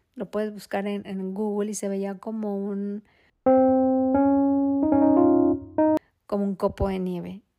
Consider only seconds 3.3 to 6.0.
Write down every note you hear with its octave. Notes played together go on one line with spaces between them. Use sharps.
C4
C#4
D#4
C#4
D#4
F4
D#4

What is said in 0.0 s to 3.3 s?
lo puedes buscar en, en Google y se veía como un,